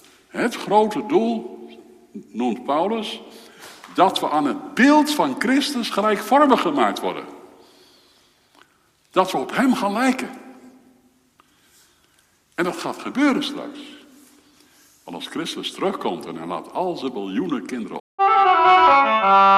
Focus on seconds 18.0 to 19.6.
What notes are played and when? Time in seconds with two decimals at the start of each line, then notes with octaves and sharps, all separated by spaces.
18.19 G4
18.28 A4
18.36 G4
18.45 F#4
18.54 E4
18.64 F#4
18.77 E4
18.87 C#4
19.05 A3
19.23 G3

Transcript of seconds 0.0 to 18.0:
Het grote doel, noemt Paulus, dat we aan het beeld van Christus gelijkvormig gemaakt worden. Dat we op Hem gaan lijken. En dat gaat gebeuren straks. Want als Christus terugkomt en hij laat al zijn miljoenen kinderen